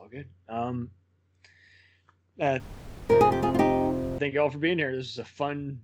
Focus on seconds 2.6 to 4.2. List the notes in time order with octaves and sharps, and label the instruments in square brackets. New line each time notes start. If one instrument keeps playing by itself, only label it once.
[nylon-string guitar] F2 C3 F3 A#4
G#4
G4
F4 G#4
F4
D#4 G4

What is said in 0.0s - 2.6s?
all good. Um, uh,